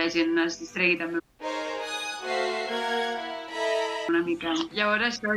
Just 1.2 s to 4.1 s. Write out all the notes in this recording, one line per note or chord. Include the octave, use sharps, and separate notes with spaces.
D#4 G#4 A#4 C5 C#5 A#5
G#5 D#6 F#6
A3 F#4 C5 E5 F5 C7
A#3 A#4 F#5 G#6
E4
E4 A4 D#5 E5 A#5 B5